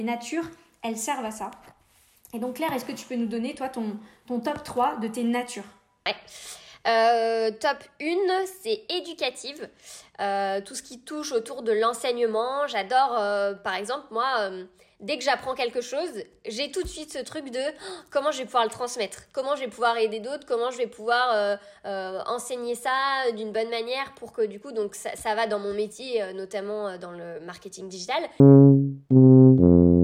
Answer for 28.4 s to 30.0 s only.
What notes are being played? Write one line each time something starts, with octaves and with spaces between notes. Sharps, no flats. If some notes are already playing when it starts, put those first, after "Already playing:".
Already playing: C#3
C3
F2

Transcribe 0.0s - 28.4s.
natures elles servent à ça. Et donc Claire est-ce que tu peux nous donner toi ton, ton top 3 de tes natures? Euh, top 1, c'est éducative. Euh, tout ce qui touche autour de l'enseignement. J'adore, euh, par exemple, moi, dès que j'apprends quelque chose, j'ai tout de suite ce truc de oh, comment je vais pouvoir le transmettre, comment je vais pouvoir aider d'autres, comment je vais pouvoir euh, euh, enseigner ça d'une bonne manière pour que du coup, donc ça, va dans mon métier, euh, notamment dans le marketing digital,